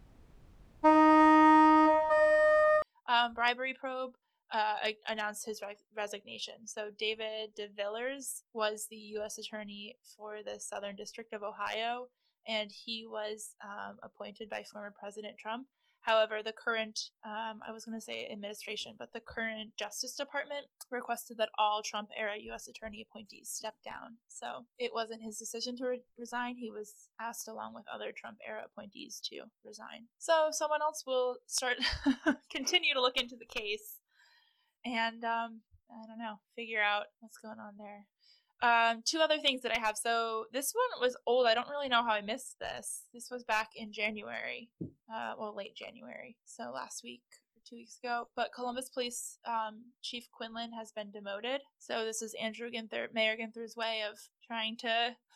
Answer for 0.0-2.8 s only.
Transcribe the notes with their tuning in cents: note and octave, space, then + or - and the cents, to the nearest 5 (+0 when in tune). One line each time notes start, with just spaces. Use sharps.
D#4 +0
D#5 -25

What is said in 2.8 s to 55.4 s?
um, bribery probe uh, announced his re- resignation. So David DeVillers was the U.S. attorney for the Southern District of Ohio, and he was um, appointed by former President Trump. However, the current, um, I was going to say administration, but the current Justice Department requested that all Trump era U.S. attorney appointees step down. So it wasn't his decision to re- resign. He was asked, along with other Trump era appointees, to resign. So someone else will start, continue to look into the case and um, I don't know, figure out what's going on there. Um, two other things that I have. So this one was old. I don't really know how I missed this. This was back in January, uh, well, late January, so last week or two weeks ago. But Columbus Police um, Chief Quinlan has been demoted. So this is Andrew Ginther, Mayor Ginther's way of trying to